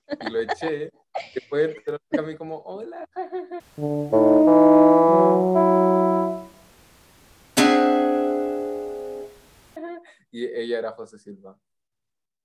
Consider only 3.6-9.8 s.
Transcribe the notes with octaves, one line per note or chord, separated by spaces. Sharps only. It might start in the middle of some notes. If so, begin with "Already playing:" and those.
D3
A2 D#4
E3
F#3
E4
C4 D4 G#4 C5 E5 F#5